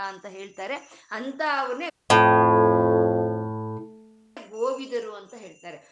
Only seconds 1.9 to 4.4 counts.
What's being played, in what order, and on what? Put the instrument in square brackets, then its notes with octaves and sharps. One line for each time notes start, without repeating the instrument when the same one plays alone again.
[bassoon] F2 [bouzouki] A2